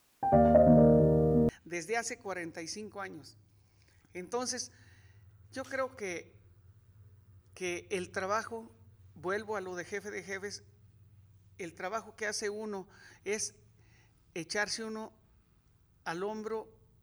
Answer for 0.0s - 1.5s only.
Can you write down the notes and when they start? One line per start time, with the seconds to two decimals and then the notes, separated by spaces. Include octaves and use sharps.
0.23 G5
0.32 D#2 D5 F5
0.45 F5
0.55 C5 D#5
0.66 D#3 A#3
0.77 A#4 D5
1.00 D#2
1.33 A#3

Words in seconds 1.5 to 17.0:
desde hace 45 años. Entonces, yo creo que, que el trabajo, vuelvo a lo de jefe de jefes, el trabajo que hace uno es echarse uno al hombro